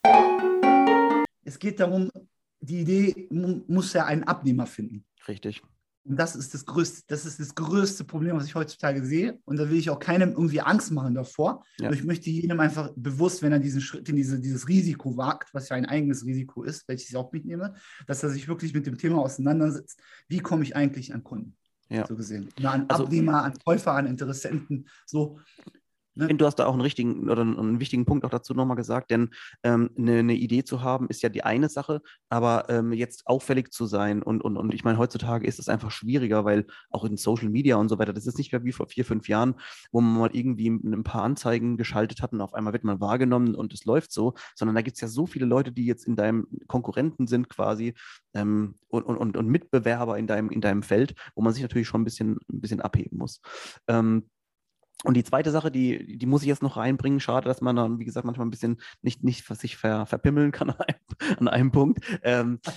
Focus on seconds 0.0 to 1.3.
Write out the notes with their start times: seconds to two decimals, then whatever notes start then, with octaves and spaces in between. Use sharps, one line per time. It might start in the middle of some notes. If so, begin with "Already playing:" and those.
0.05 G5
0.13 F#4 G#5
0.39 F#4
0.63 C#4 G5
0.87 A#4
1.10 D4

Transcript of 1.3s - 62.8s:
es geht darum, die Idee muss ja einen Abnehmer finden. Richtig. Und das ist das größte, das ist das größte Problem, was ich heutzutage sehe. Und da will ich auch keinem irgendwie Angst machen davor. Ja. ich möchte jedem einfach bewusst, wenn er diesen Schritt in diese, dieses Risiko wagt, was ja ein eigenes Risiko ist, welches ich auch mitnehme, dass er sich wirklich mit dem Thema auseinandersetzt. Wie komme ich eigentlich an Kunden? Ja. So gesehen. Na, an also, Abnehmer, an Käufer, an Interessenten. So. Ne? Du hast da auch einen richtigen oder einen wichtigen Punkt auch dazu nochmal gesagt, denn ähm, eine, eine, Idee zu haben ist ja die eine Sache, aber ähm, jetzt auffällig zu sein und, und, und ich meine, heutzutage ist es einfach schwieriger, weil auch in Social Media und so weiter, das ist nicht mehr wie vor vier, fünf Jahren, wo man mal irgendwie ein paar Anzeigen geschaltet hat und auf einmal wird man wahrgenommen und es läuft so, sondern da gibt es ja so viele Leute, die jetzt in deinem Konkurrenten sind quasi ähm, und, und, und Mitbewerber in deinem, in deinem Feld, wo man sich natürlich schon ein bisschen, ein bisschen abheben muss. Ähm, und die zweite Sache, die, die muss ich jetzt noch reinbringen. Schade, dass man dann, wie gesagt, manchmal ein bisschen nicht, nicht sich ver, verpimmeln kann an einem, an einem Punkt. Ähm,